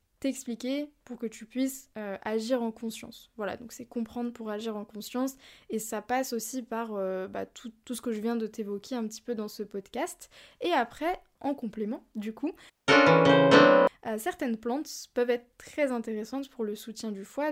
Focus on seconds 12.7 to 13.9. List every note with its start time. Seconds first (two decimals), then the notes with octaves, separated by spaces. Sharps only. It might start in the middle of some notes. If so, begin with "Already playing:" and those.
12.88 C#4 D4 F4 F#4 A4 A#4
13.06 E3
13.25 C#3 C5
13.51 F#3 A3 B3 C4 D4 E4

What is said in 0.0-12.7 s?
t'expliquer pour que tu puisses agir en conscience. Voilà, donc c'est comprendre pour agir en conscience et ça passe aussi par bah, tout, ce que je viens de t'évoquer un petit peu dans ce podcast. Et après, en complément, du coup,